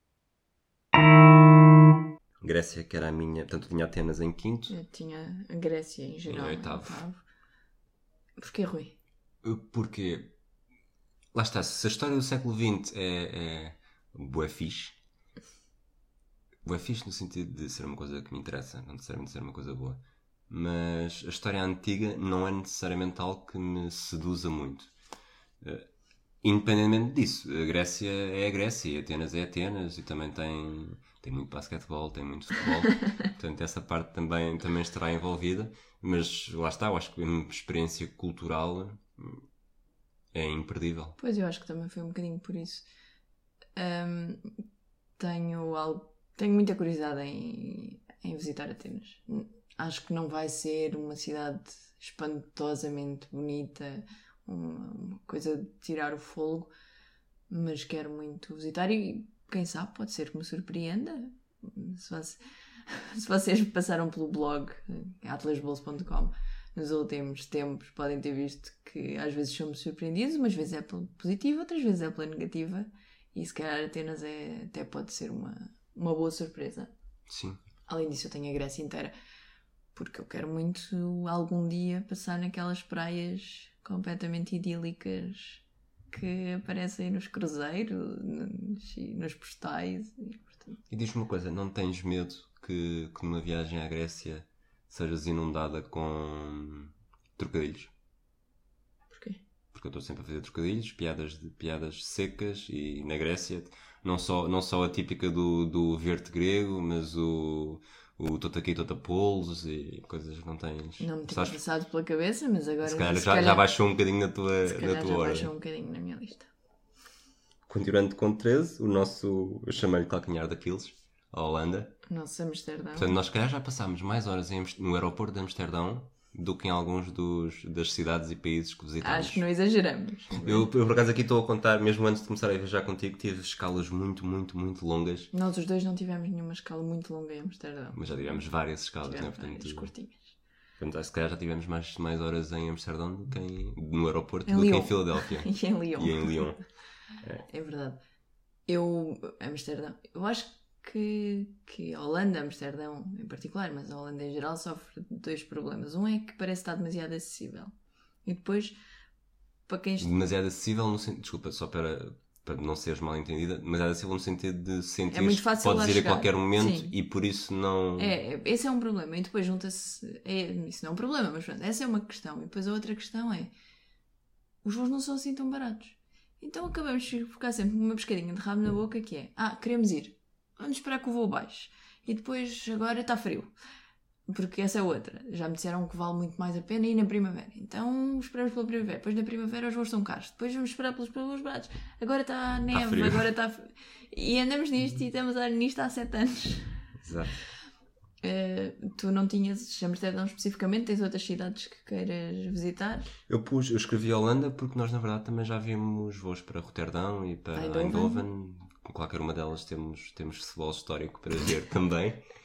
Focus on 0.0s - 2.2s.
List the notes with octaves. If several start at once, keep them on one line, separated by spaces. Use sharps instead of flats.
D#3 E4 A#5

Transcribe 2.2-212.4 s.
Grécia, que era a minha, portanto, tinha Atenas em quinto. Eu tinha a Grécia em geral. Em em oitavo. Porquê, Rui? Porque, lá está, se a história do século XX é, é bué fixe, bué fixe no sentido de ser uma coisa que me interessa, não necessariamente ser uma coisa boa, mas a história antiga não é necessariamente algo que me seduza muito. Eh, Independentemente disso, a Grécia é a Grécia e Atenas é Atenas e também tem, tem muito basquetebol, tem muito futebol, portanto essa parte também, também estará envolvida, mas lá está, eu acho que a experiência cultural é imperdível. Pois eu acho que também foi um bocadinho por isso. Ahm, tenho algo, tenho muita curiosidade em, em visitar Atenas. Acho que não vai ser uma cidade espantosamente bonita, uma, uma coisa de tirar o fogo, mas quero muito visitar e quem sabe pode ser que me surpreenda. Se, você- se vocês passaram pelo blog eh, atlasbolso.com nos últimos tempos, podem ter visto que às vezes somos surpreendidos, umas vezes é pela positiva, outras vezes é pela negativa, e se calhar Atenas é, até pode ser uma, uma boa surpresa. Sim. Além disso, eu tenho a Grécia inteira, porque eu quero muito algum dia passar naquelas praias completamente idílicas que aparecem nos cruzeiros, nos, e nos postais. e, portanto, E diz-me uma coisa, não tens medo que, que numa viagem à Grécia sejas inundada com trocadilhos? porquê? porque eu estou sempre a fazer trocadilhos, piadas, de, piadas secas e na Grécia não só, não só a típica do, do verde grego, mas o, o tota aqui, tota polos e coisas que não tens. Não me tinha passado pela cabeça, mas agora se calhar, já, já baixou um bocadinho na tua, se na calhar tua já baixou um bocadinho na minha lista. Continuando com 13, o nosso, eu chamei-lhe calcanhar daqueles, a Holanda. Nosso Amsterdão. Portanto, nós se calhar já passámos mais horas no aeroporto de Amsterdão do que em alguns dos, das cidades e países que visitámos. Acho que não exageramos. Eu, eu, por acaso aqui estou a contar, mesmo antes de começar a viajar contigo, tive escalas muito, muito, muito longas. Nós os dois não tivemos nenhuma escala muito longa em Amsterdão. Mas já tivemos várias escalas, né? Tivemos Portanto, várias curtinhas. portanto, se calhar já tivemos mais, mais horas em Amsterdão do que em, no aeroporto Em do que Lyon. em Filadélfia. E em Lyon. e em Lyon. É verdade. Eu, Amsterdão, eu acho que, que a Holanda, Amsterdão em particular, mas a Holanda em geral, sofre de dois problemas. Um é que parece estar demasiado acessível. E depois, para quem. Demasiado acessível no sentido. Desculpa, só para, para não seres mal entendida, demasiado acessível no sentido de sentir É muito que podes ir a chegar. qualquer momento Sim. e por isso não. É, esse é um problema. E depois junta-se. É, isso não é um problema, mas pronto, essa é uma questão. E depois a outra questão é: os voos não são assim tão baratos. Então acabamos por ficar sempre com uma pescadinha de rabo na boca que é: ah, queremos ir, vamos esperar que o voo baixe. E depois agora está frio. Porque essa é outra. Já me disseram que vale muito mais a pena ir na primavera. Então esperamos pela primavera. Depois na primavera os voos são caros. Depois vamos esperar pelos voos baratos. Agora está neve, frio. agora está. E andamos nisto e estamos a nisto há sete anos. Exato. Uh, tu não tinhas Amsterdão especificamente, tens outras cidades que queiras visitar? Eu pus, eu escrevi Holanda porque nós na verdade também já vimos voos para Roterdão e para Eindhoven. Com qualquer uma delas temos, temos futebol histórico para ver também.